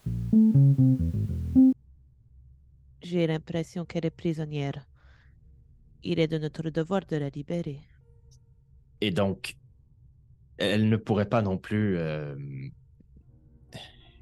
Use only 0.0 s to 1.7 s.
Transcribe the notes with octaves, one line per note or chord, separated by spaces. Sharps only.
A#1
A3
C#3
C3
E2
G#1
E1
C4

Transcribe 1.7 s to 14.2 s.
J'ai l'impression qu'elle est prisonnière. Il est de notre devoir de la libérer. Et donc, elle ne pourrait pas non plus euh,